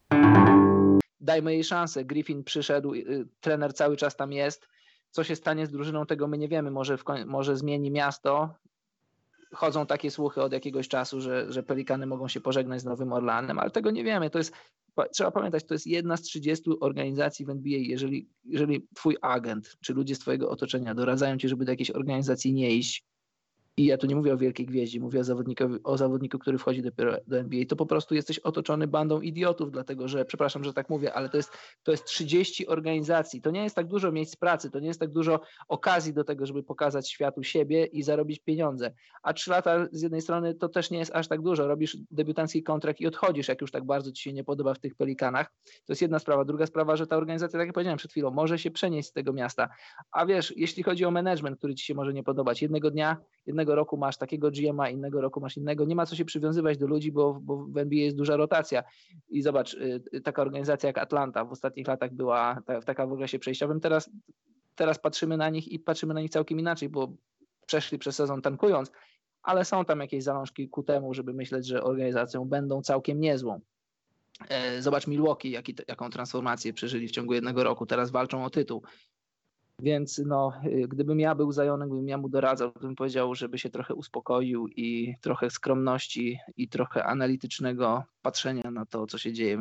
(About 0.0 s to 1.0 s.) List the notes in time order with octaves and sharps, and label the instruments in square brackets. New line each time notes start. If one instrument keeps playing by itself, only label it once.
[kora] D3
A2
G2
G2